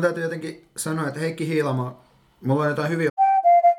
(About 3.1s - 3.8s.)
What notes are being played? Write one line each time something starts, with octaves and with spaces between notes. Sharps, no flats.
G5
F5
F5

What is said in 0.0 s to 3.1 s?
täytyy jotenkin sanoa, että Heikki Hiilamo mulla on jotain hyvin